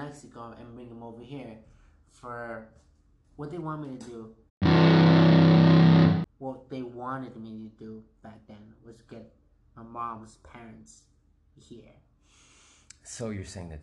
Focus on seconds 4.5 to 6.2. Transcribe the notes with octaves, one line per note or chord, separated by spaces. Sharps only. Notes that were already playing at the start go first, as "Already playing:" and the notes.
G2 E3